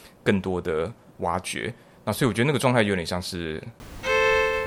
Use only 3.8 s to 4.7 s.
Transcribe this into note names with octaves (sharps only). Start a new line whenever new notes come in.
A4 C5